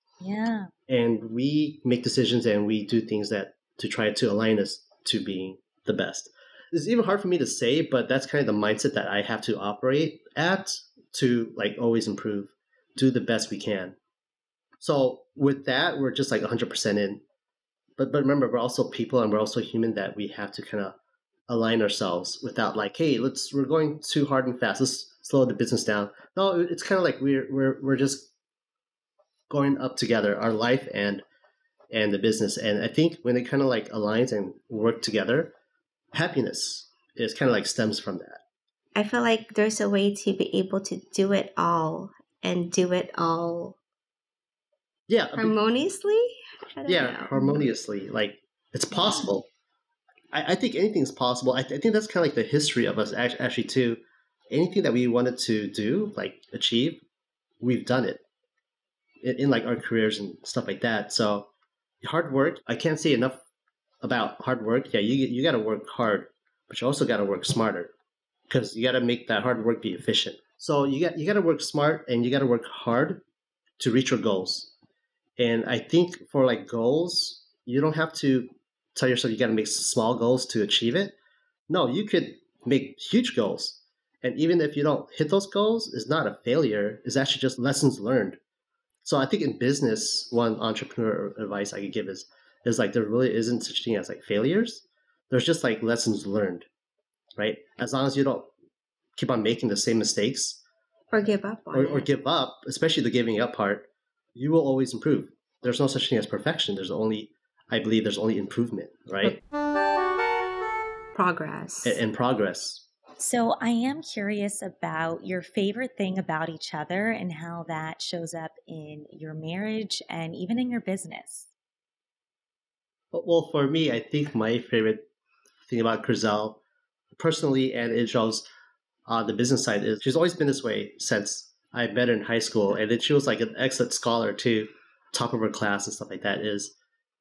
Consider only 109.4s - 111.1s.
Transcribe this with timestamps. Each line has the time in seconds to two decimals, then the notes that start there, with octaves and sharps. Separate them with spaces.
109.53 D4
109.74 G4 D5 A5
109.96 F#4
110.18 A#4 F#5 A5
110.39 F#4
110.60 A4